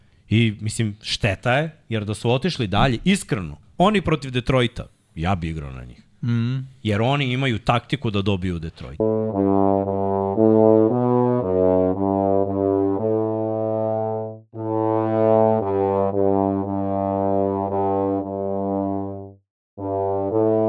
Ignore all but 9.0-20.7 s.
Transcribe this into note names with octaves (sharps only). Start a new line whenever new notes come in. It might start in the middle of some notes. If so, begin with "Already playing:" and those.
Already playing: A2
G2
G2
A2
B2
F#2
G2
G2
A2
A2
G2
G2
G2
G2
G2
G2
A2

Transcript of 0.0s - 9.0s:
i, mislim, šteta je, jer da su otišli dalje, iskreno, oni protiv Detroita, ja bi igrao na njih. Mm. Jer oni imaju taktiku da dobiju Detroit.